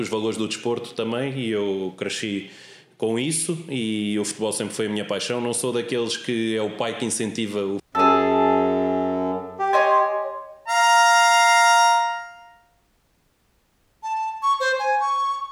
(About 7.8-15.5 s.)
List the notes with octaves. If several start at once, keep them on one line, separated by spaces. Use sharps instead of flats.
F#2 G#4 A4
G4
C#5 D#5 G#5 C6
F5 A#5
A5
C#6
C5
G#5
C#6